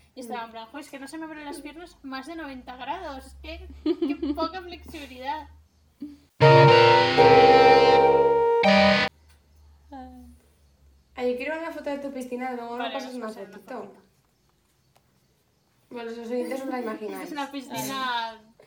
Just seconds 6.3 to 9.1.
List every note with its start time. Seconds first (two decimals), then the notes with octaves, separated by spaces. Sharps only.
6.42 A#2 C#3 A#4 D#5
6.68 C4 B4 A#5
7.17 C#2 A#4 G5
8.64 G3 B3 D#5 G5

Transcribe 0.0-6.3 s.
y estaba en plan, "Jo, es que no se me abren las piernas más de 90 grados, es que qué poca flexibilidad.